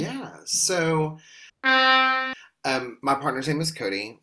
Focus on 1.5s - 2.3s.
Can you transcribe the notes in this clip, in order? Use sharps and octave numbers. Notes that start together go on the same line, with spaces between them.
C4